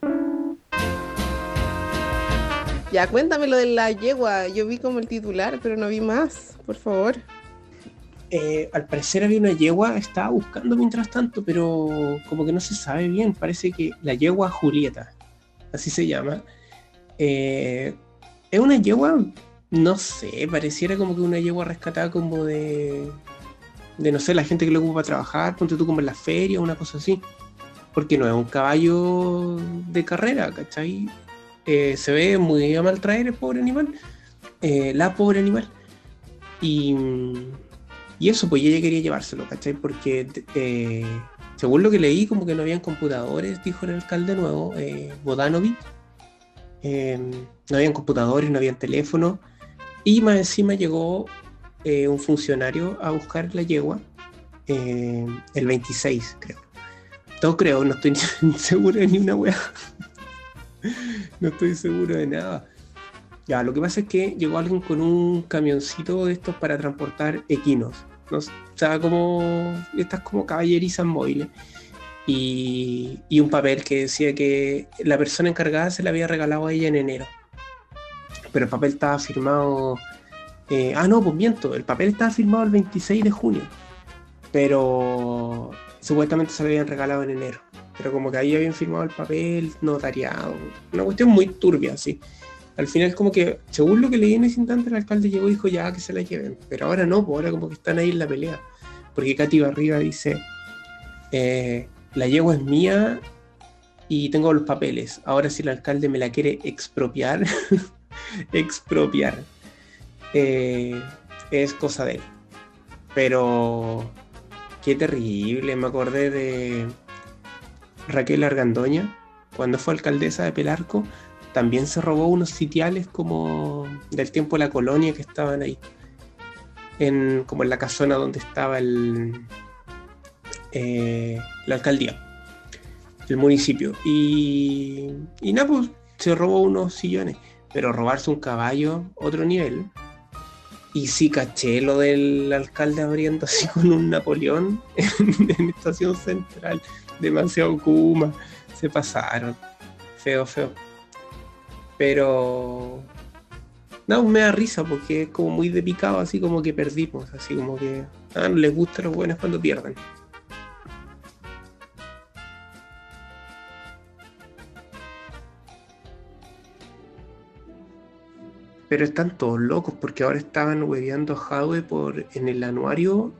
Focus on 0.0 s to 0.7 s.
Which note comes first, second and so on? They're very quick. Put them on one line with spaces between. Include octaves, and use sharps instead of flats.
D4 C#4 E4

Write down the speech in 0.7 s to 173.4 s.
Ya, cuéntame lo de la yegua. Yo vi como el titular, pero no vi más, por favor. Eh, al parecer había una yegua, estaba buscando mientras tanto, pero como que no se sabe bien. Parece que la yegua Julieta, así se llama. Eh, es una yegua, no sé, pareciera como que una yegua rescatada como de, de no sé, la gente que lo ocupa para trabajar, ponte tú como en la feria, una cosa así. Porque no es un caballo de carrera, ¿cachai? Eh, se ve muy a mal traer el pobre animal, eh, la pobre animal. Y, y, eso, pues ella quería llevárselo, ¿cachai? Porque eh, según lo que leí, como que no habían computadores, dijo el alcalde nuevo, Bodanovic. no habían computadores, no habían teléfono. Y más encima llegó un funcionario a buscar la yegua el 26, creo. Todo creo, no estoy seguro de ni una wea. no estoy seguro de nada. Ya, lo que pasa es que llegó alguien con un camioncito de estos para transportar equinos. ¿no? O sea, como estas como caballerizas móviles. Y, y, un papel que decía que la persona encargada se le había regalado a ella en enero. Pero el papel estaba firmado. Eh, ah, no, pues miento. El papel estaba firmado el 26 de junio. Pero supuestamente se lo habían regalado en enero pero como que ahí habían firmado el papel notariado, una cuestión muy turbia, así. Al final como que, según lo que leí en ese instante, el alcalde llegó y dijo ya que se la lleven, pero ahora no, pues ahora como que están ahí en la pelea, porque Katy Barriga dice, eh, la yegua es mía y tengo los papeles, ahora si el alcalde me la quiere expropiar, expropiar, eh, es cosa de él. Pero qué terrible, me acordé de Raquel Argandoña, cuando fue alcaldesa de Pelarco, también se robó unos sitiales como del tiempo de la colonia que estaban ahí, en, como en la casona donde estaba el, eh, la alcaldía, el municipio. Y, y nada, pues se robó unos sillones, pero robarse un caballo, otro nivel. Y sí caché lo del alcalde abriendo así con un Napoleón en, en Estación Central demasiado Kuma, se pasaron. Feo, feo. Pero. No, me da risa porque es como muy de picado, así como que perdimos, así como que. Ah, no les gusta a los buenos cuando pierden. Pero están todos locos porque ahora estaban hueveando a Hadwe por en el anuario.